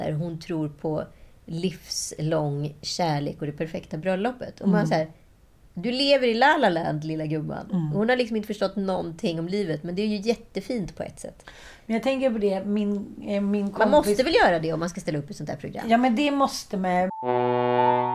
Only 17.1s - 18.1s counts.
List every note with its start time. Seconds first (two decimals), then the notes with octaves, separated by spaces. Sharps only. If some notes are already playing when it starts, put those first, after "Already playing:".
Already playing: A5
17.24 B2
17.78 A5
17.86 A#5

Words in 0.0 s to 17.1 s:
här, hon tror på livslång kärlek och det perfekta bröllopet. Och man så här, du lever i La La Land, lilla gumman. Hon har liksom inte förstått någonting om livet, men det är ju jättefint på ett sätt. Men jag tänker på det, min, eh, min kompis... Man måste väl göra det om man ska ställa upp i sånt här program? Ja, men det måste man.